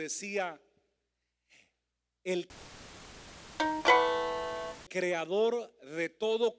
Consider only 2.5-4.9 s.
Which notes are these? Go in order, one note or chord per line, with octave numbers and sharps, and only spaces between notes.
D#4
E3 A3 B4 F#5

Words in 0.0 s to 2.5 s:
decía, el